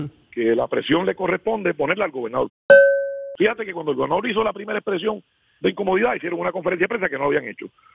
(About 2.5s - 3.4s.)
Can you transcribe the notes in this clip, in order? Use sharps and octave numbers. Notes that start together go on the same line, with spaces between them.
C#5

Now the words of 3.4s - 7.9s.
Fíjate que cuando el gobernador hizo la primera expresión de incomodidad, hicieron una conferencia de prensa que no habían hecho.